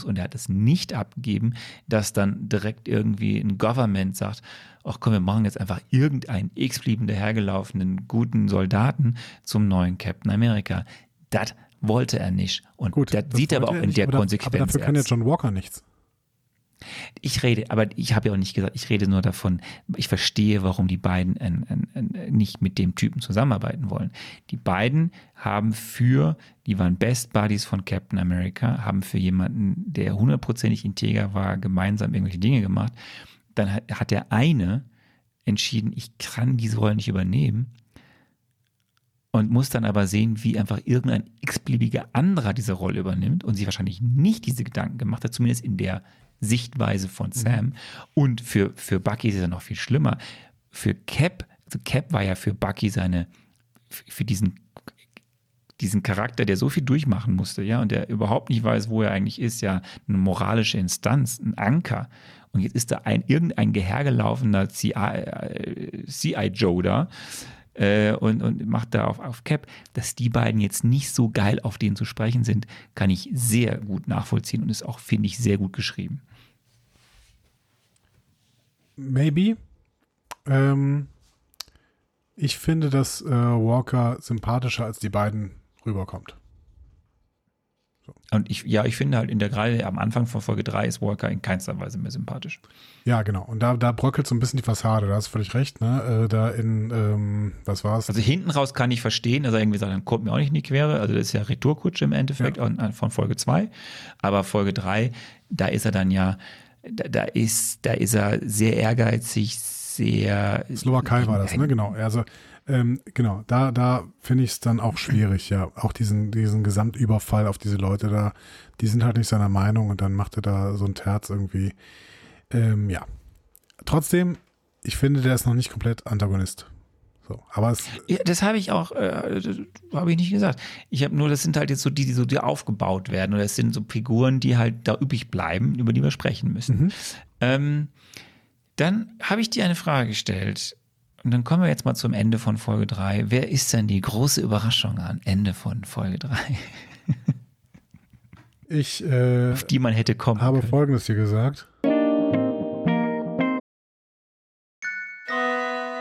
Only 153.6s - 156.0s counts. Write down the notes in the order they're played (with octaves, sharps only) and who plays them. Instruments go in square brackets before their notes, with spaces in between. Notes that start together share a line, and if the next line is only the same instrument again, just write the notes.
[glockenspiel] F#6 A6 C#7
[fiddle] B3 E5 [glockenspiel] C6 D#6 A#6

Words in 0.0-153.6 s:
Und er hat es nicht abgegeben, dass dann direkt irgendwie ein Government sagt, ach komm, wir machen jetzt einfach irgendeinen x-blieben dahergelaufenen guten Soldaten zum neuen Captain America. Das wollte er nicht. Und Gut, das, das sieht er aber auch in nicht, der aber Konsequenz. Aber dafür kann ja John Walker nichts. Ich rede, aber ich habe ja auch nicht gesagt, ich rede nur davon, ich verstehe, warum die beiden nicht mit dem Typen zusammenarbeiten wollen. Die beiden haben für, die waren Best Buddies von Captain America, haben für jemanden, der hundertprozentig integer war, gemeinsam irgendwelche Dinge gemacht. Dann hat, hat der eine entschieden, ich kann diese Rolle nicht übernehmen und muss dann aber sehen, wie einfach irgendein x-beliebiger anderer diese Rolle übernimmt und sie wahrscheinlich nicht diese Gedanken gemacht hat, zumindest in der Sichtweise von mhm. Sam. Mhm. Und für, für Bucky ist es ja noch viel schlimmer. Für Cap, also Cap war ja für Bucky seine, für diesen, diesen Charakter, der so viel durchmachen musste, ja, und der überhaupt nicht weiß, wo er eigentlich ist, ja, eine moralische Instanz, ein Anker. Und jetzt ist da ein, irgendein gehergelaufener CI, äh, CI Joe da, äh, und, und macht da auf, auf Cap, dass die beiden jetzt nicht so geil auf den zu sprechen sind, kann ich sehr gut nachvollziehen und ist auch, finde ich, sehr gut geschrieben. Maybe. Ähm, ich finde, dass äh, Walker sympathischer als die beiden rüberkommt. Und ich, ja, ich finde halt in der gerade am Anfang von Folge 3 ist Walker in keinster Weise mehr sympathisch. Ja, genau. Und da, da bröckelt so ein bisschen die Fassade, da hast du völlig recht, ne? Äh, da in, ähm, was war's? Also hinten raus kann ich verstehen, dass er irgendwie sagt, dann kommt mir auch nicht in die Quere. Also das ist ja Retourkutsche im Endeffekt Ja. von Folge 2. Aber Folge 3, da ist er dann ja, da, da ist, da ist er sehr ehrgeizig, sehr. Slowakei war das, ne? Genau. Also, ähm, genau, da, da finde ich es dann auch schwierig, ja. Auch diesen, diesen Gesamtüberfall auf diese Leute da, die sind halt nicht seiner Meinung und dann macht er da so ein Terz irgendwie. Ähm, ja. Trotzdem, ich finde, der ist noch nicht komplett Antagonist. So, aber es, Ja, das habe ich auch, äh, habe ich nicht gesagt. Ich habe nur, das sind halt jetzt so die, die so die aufgebaut werden. Oder es sind so Figuren, die halt da übrig bleiben, über die wir sprechen müssen. Ähm, dann habe ich dir eine Frage gestellt. Und dann kommen wir jetzt mal zum Ende von Folge 3. Wer ist denn die große Überraschung am Ende von Folge 3, ich äh, auf die man hätte kommen habe können? Folgendes hier gesagt.